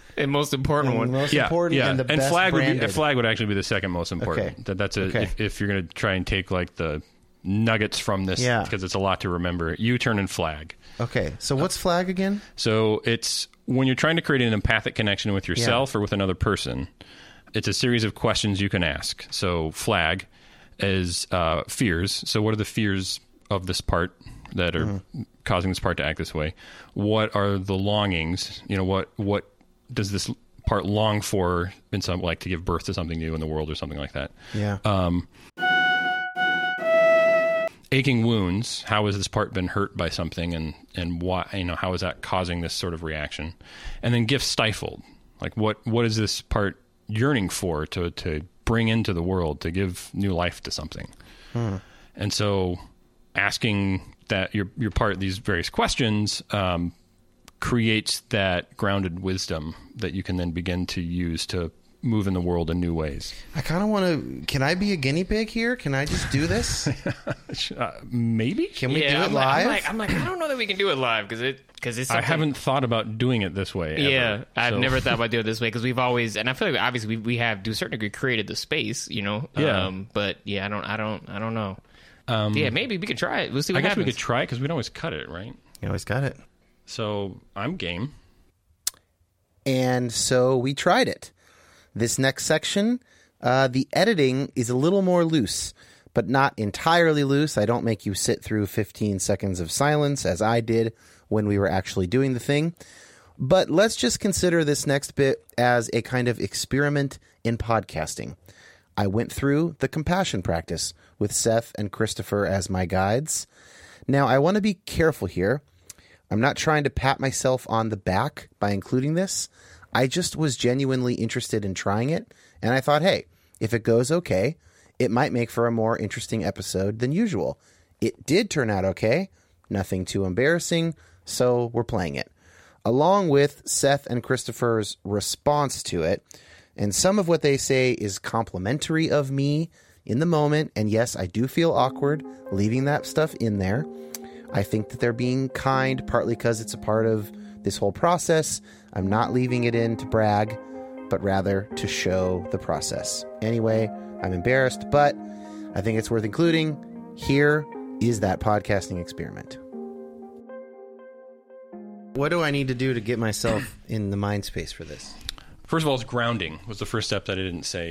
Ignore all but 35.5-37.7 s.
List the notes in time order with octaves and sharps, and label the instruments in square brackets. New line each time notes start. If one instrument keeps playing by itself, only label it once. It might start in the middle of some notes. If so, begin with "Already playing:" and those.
[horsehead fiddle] F#5
F#5
E5